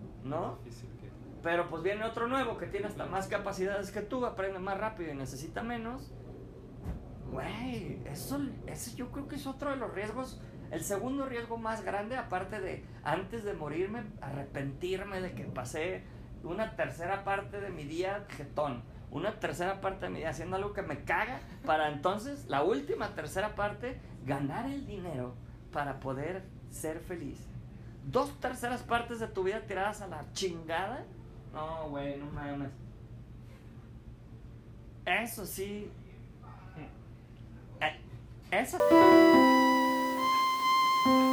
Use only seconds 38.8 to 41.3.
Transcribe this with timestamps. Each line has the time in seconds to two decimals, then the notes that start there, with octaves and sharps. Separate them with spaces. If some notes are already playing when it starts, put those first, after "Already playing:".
Already playing: B4 D5
38.90 E4 B5
39.01 F#4
39.12 E4
39.33 C4
40.19 C6
40.63 C6
41.05 C4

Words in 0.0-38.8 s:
¿no? Que... Pero pues viene otro nuevo que tiene hasta más capacidades que tú, aprende más rápido y necesita menos. Güey, eso, eso yo creo que es otro de los riesgos. El segundo riesgo más grande, aparte de antes de morirme, arrepentirme de que pasé una tercera parte de mi día jetón. Una tercera parte de mi día haciendo algo que me caga. Para entonces, la última tercera parte, ganar el dinero para poder ser feliz. Dos terceras partes de tu vida tiradas a la chingada. No, güey, no mames. Eso sí. Eh, Esa